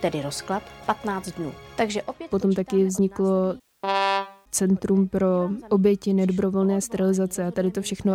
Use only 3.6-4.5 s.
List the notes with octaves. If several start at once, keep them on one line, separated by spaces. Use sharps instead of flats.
G3